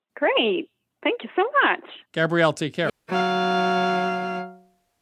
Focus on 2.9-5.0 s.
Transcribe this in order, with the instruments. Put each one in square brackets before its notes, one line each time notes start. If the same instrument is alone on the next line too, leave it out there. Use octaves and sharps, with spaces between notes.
[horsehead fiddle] F#3 F5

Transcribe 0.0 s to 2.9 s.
Great. Thank you so much. Gabrielle, take care.